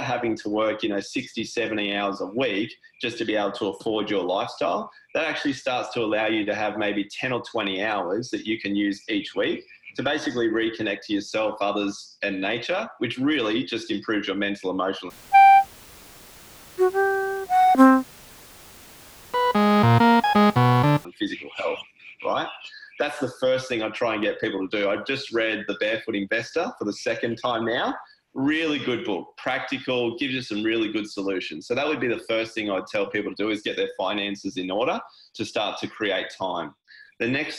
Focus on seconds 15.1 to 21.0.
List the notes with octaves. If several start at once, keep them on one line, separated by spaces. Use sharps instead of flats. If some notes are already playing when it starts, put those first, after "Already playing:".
G5
F#4
G4
F#5
C4
B4
G#3
A#2
A#3
G#5
G#3
B2
D3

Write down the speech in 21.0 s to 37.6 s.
and physical health, right? That's the first thing I try and get people to do. I've just read The Barefoot Investor for the second time now really good book, practical, gives you some really good solutions. So that would be the first thing I'd tell people to do is get their finances in order to start to create time. The next